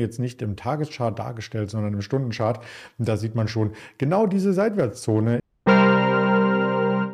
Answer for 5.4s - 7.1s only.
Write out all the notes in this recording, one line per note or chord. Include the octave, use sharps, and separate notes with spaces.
C3 G3 A#4 C5 F6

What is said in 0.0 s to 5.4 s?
jetzt nicht im Tageschart dargestellt, sondern im Stundenchart. Da sieht man schon genau diese Seitwärtszone.